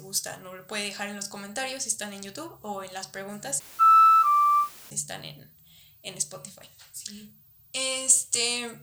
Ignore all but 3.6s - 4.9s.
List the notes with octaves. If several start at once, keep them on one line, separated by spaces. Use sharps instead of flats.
E6
D6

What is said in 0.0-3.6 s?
gusta. No lo puede dejar en los comentarios si están en YouTube o en las preguntas